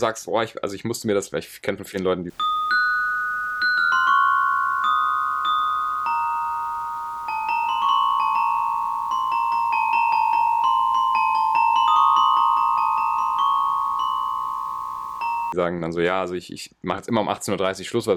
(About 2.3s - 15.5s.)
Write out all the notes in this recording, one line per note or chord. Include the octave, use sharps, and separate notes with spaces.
D#6
F#6
F#6
F6
C6
C#6
D#6
D#6
A#5
A5
A#5
C6
C#6
C6
A5
A#5
C6
A#5
A#5
A5
A#5
A5
A#5
C6
C6
A5
A5
A#5
C6
D#6
C#6
C6
A#5
A#5
A5
A#5
C6
C#6
C6
A#5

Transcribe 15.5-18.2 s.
sagen dann so, ja, also ich, ich mache jetzt immer um 18.30 Uhr Schluss, weil